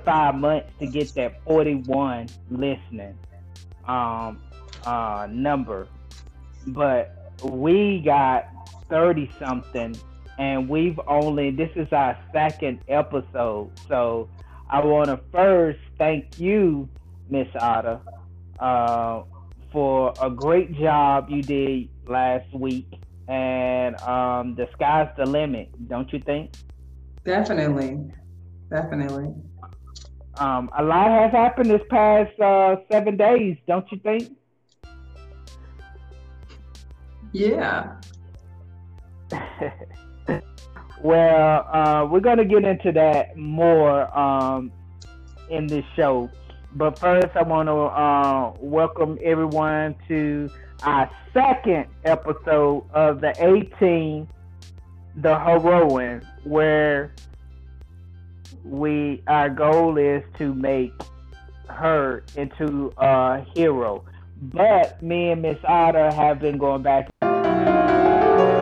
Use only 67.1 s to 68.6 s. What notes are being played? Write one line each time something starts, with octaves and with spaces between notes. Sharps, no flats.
A2 F4 G4
B1 E4 F#4
B1 D#4 F4
F#3 E4 F#4
F#4 G#4
A2
G4 A4
B1
B4 C#5